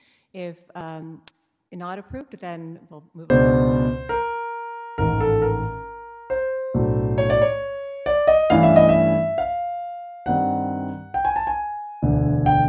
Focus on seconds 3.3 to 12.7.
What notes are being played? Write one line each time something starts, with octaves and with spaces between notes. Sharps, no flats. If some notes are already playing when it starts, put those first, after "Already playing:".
Already playing: C#2 B2 G#3 B3 D4 C5
A#4
A1 G#2 D#3 A#4
A4
A#4
C5
B1 A2 F#3 A3 D4
C#5
D5
C#5
D5
D#5
G2 E3 A3 C#4 E4 F5
E5
D#5
E5
F5
G2 D#3 G3 C4 F#5
G5
G#5
A5
G#5
E1 D2 D3
G5